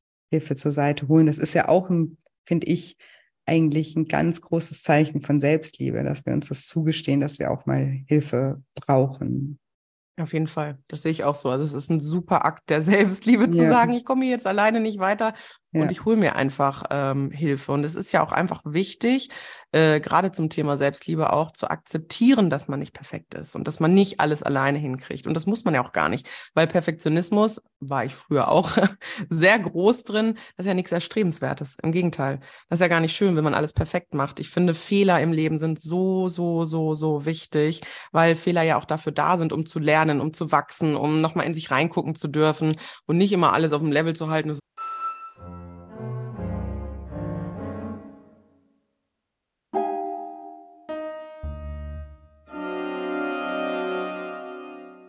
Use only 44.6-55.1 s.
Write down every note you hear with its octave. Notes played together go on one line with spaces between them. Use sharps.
E6
F2
B2 A3
C#2 G2 F3 G#3
G#1 D3 D#3 F3
F#2 D#3 G#3 A3 C4 C#4
D#4 G4 F5 G#5
D#4
D2
F#3 C4 D4 F#4 D#5 F5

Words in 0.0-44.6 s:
Hilfe zur Seite holen. Das ist ja auch ein, finde ich, eigentlich ein ganz großes Zeichen von Selbstliebe, dass wir uns das zugestehen, dass wir auch mal Hilfe brauchen. Auf jeden Fall, das sehe ich auch so. Also es ist ein super Akt der Selbstliebe zu ja. sagen, ich komme jetzt alleine nicht weiter ja. und ich hole mir einfach ähm, Hilfe. Und es ist ja auch einfach wichtig, äh, gerade zum Thema Selbstliebe auch zu akzeptieren, dass man nicht perfekt ist und dass man nicht alles alleine hinkriegt. Und das muss man ja auch gar nicht, weil Perfektionismus war ich früher auch sehr groß drin. Das ist ja nichts Erstrebenswertes. Im Gegenteil, das ist ja gar nicht schön, wenn man alles perfekt macht. Ich finde, Fehler im Leben sind so, so, so, so wichtig, weil Fehler ja auch dafür da sind, um zu lernen, um zu wachsen, um nochmal in sich reingucken zu dürfen und nicht immer alles auf dem Level zu halten, das